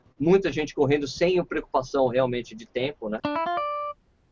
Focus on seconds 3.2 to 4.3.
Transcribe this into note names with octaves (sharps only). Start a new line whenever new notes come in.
D4
E4
F4
D5